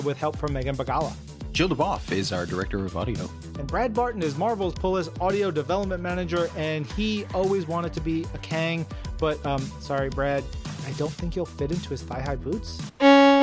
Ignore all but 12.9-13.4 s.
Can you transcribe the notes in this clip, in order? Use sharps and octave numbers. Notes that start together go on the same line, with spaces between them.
C#4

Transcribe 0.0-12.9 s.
with help from Megan Bagala. Jill DuBoff is our director of audio. And Brad Barton is Marvel's Pull List audio development manager, and he always wanted to be a Kang, but um, sorry, Brad, I don't think you'll fit into his thigh-high boots.